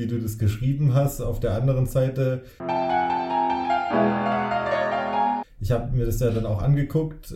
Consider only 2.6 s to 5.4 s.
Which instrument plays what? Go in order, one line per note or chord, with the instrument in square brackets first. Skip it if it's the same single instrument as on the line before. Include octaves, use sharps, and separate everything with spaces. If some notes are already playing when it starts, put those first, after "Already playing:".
Already playing: [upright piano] F2 C3 F3
[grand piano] G5 A5
F#5 G#5
G5 A5
G#5 A#5
G5 A5
G#5
F5 G5
[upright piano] E2 B2 G#3 B3 E4
[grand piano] F5
E5 F#5
D#5 F5
D5
C#5 D#5
F5 G5
G#5 A#5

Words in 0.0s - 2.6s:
du das geschrieben hast. Auf der anderen Seite,